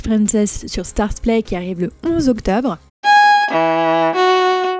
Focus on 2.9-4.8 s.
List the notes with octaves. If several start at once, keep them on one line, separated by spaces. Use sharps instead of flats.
G#5
E3
F#4